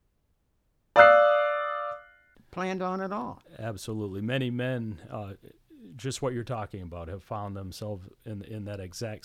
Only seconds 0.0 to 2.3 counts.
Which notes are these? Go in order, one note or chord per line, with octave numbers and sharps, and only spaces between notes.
D5 F5 D#6 E6 F#6 C7